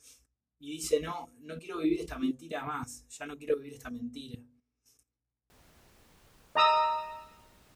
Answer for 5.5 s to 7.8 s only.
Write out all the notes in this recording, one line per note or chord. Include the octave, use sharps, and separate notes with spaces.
D#5 A#5 D#6 E6